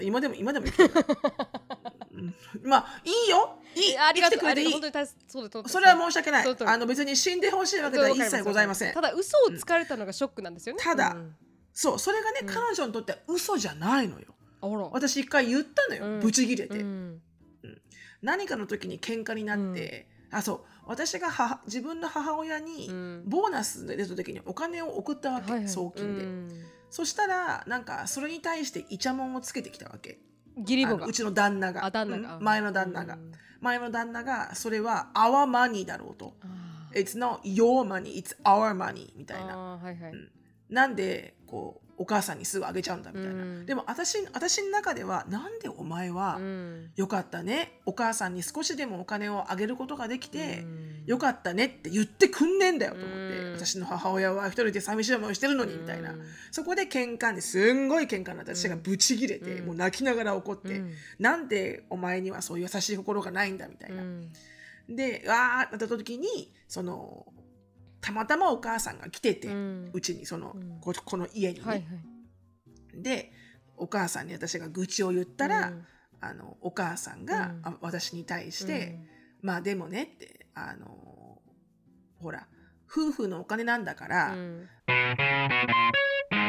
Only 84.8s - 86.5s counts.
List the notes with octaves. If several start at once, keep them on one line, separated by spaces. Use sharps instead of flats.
B2
C#3
B3 F#4
A#2 C6
C#5
G#2 G#3